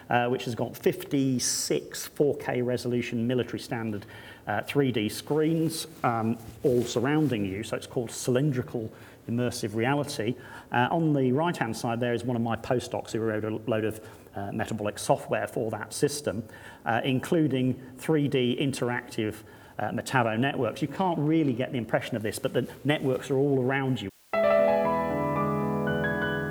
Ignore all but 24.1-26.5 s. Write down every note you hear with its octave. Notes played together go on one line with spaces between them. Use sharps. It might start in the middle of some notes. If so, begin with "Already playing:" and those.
G#3 E5
D5
E5
B3
G#5
E2 B5
D3
G#3 D6
B3
E2 F#6
G#6
D3
F#6